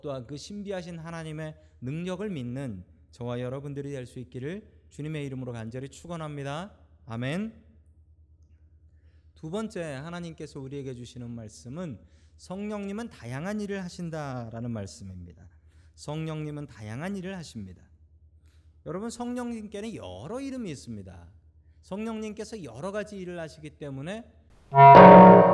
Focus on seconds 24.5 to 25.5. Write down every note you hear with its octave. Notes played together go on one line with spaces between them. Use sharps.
C#3
A#1 D#3 F#3